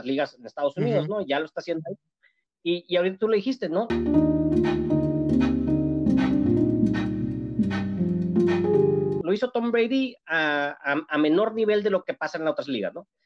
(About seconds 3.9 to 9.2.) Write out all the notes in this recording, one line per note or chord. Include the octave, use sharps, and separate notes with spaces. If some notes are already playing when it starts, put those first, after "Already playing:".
Already playing: D#2 F4
D4
D#3 D#4
D2 F4
D3 D#4
D#2 C4
D3 D#4
C2 C4
D4
A#2 F4
D#4
C2
C3
G2
F3
G2 F4
G#4
D3 G4